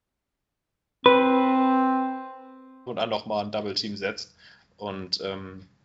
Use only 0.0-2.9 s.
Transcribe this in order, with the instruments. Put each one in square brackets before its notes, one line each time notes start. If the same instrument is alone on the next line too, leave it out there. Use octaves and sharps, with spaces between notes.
[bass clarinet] C4 [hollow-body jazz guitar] B4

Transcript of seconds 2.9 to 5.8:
und an nochmal ein Double Team setzt. Und ähm,